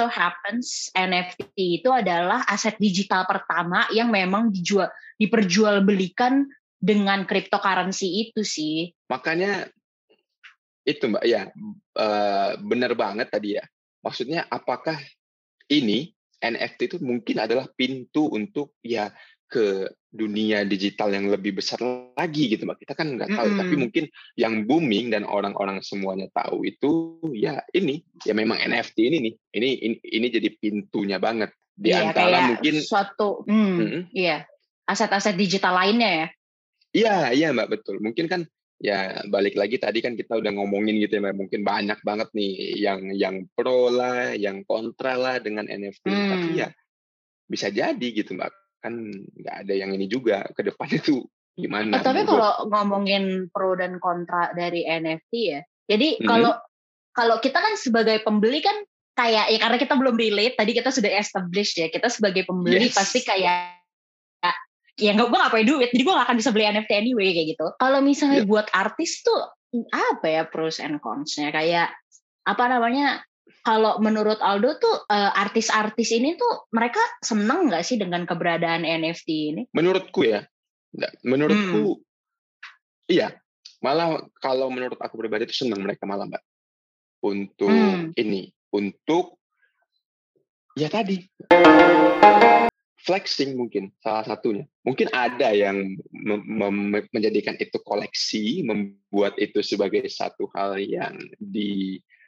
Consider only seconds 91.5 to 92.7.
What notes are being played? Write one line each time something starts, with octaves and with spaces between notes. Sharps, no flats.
F3
D#3
F3
G#3
A#3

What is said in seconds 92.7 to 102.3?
flexing mungkin salah satunya. Mungkin ada yang menjadikan itu koleksi, membuat itu sebagai satu hal yang di